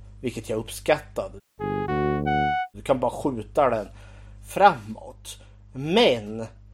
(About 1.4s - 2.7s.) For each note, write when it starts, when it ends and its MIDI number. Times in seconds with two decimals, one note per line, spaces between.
1.60 1.83 31
1.60 1.83 68
1.88 2.49 38
1.88 2.19 66
2.26 2.63 78